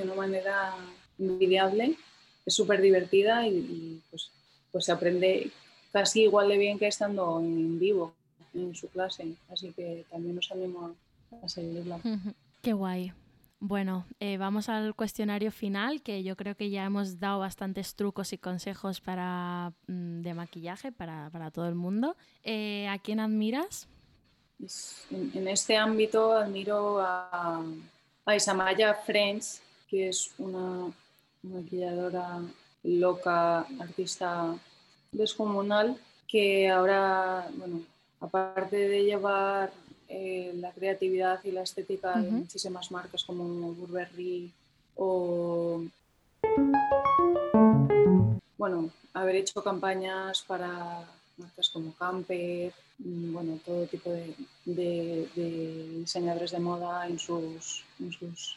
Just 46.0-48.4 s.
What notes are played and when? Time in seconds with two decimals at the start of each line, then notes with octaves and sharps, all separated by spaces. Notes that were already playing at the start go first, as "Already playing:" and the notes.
46.44 A4
46.57 C#4
46.74 G#5
46.92 C#5
47.05 C#6
47.19 F4
47.36 D5
47.54 A3
47.73 C#3
47.90 G#4
48.06 F#3
48.19 A2